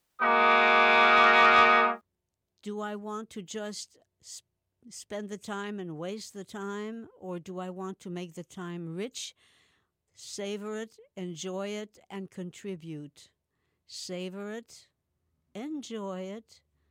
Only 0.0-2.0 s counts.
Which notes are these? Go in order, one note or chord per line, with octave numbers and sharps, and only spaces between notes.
G#3 A#3 F#4 A#4 D6 D#6